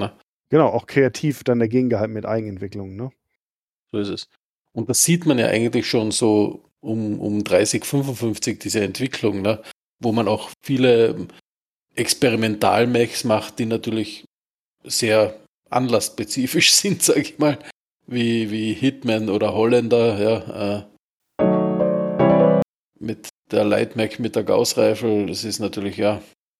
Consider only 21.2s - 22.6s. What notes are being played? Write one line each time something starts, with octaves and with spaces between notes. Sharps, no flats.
D#3 F#3 A3 C#5 D#5
C5 D5
E3 G3 C4 E4 C#5
D5
B4 C#5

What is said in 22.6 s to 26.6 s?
mit der Lightmech mit der Gauss-Reifel. Das ist natürlich ja